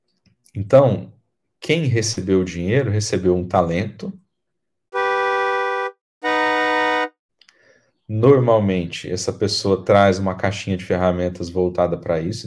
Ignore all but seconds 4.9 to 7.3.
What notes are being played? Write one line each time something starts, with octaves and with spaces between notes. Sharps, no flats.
G4 B4
D#4 B4 F#5 A#5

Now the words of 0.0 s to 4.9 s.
então, quem recebeu o dinheiro recebeu um talento.